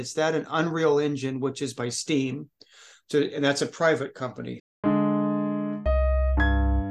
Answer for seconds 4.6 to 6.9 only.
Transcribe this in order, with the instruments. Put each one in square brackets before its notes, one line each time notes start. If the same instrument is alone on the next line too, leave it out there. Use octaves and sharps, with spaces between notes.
[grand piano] D3 G#3
[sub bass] C2 [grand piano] D#5
[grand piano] G2 G#6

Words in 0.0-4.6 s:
It's that an Unreal Engine, which is by Steam. So, and that's a private company.